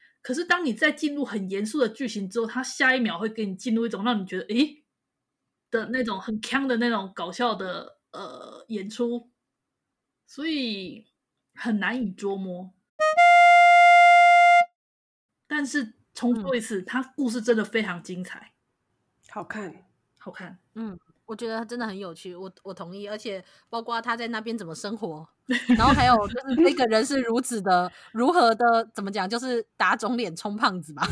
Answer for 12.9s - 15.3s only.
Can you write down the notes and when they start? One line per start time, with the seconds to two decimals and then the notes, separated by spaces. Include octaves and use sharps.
13.00 D#5
13.17 F5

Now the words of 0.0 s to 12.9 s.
可是当你在进入很严肃的剧情之后，他下一秒会给你进入一种让你觉得诶的那种很锵的那种搞笑的呃演出，所以很难以捉摸。